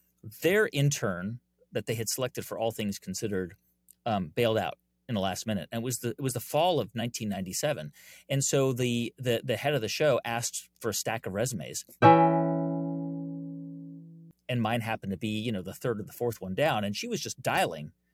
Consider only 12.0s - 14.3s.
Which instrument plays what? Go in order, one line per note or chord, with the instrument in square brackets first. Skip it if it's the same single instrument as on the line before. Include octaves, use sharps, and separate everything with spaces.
[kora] E3 C#4 E5 G5